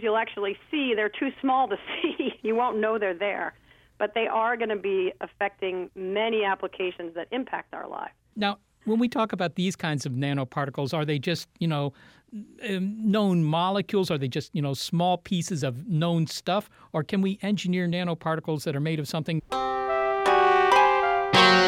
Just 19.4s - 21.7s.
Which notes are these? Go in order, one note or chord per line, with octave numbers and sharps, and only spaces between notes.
C4 G4
E5
G3 F#4 G#4
C5 G#5 B5
F5
F#3 A#3 C5 G5 C#6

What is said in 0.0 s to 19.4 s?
you'll actually see, they're too small to see. you won't know they're there. But they are going to be affecting many applications that impact our lives. Now, when we talk about these kinds of nanoparticles, are they just, you know, known molecules? Are they just, you know, small pieces of known stuff? Or can we engineer nanoparticles that are made of something